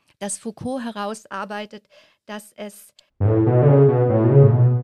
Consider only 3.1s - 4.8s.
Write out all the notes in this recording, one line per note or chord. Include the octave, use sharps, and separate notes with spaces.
G2
A2
B2
D3
C#3
B2
A2
B2
C#3
A2
B2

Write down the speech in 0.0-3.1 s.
das Foucault herausarbeitet, dass es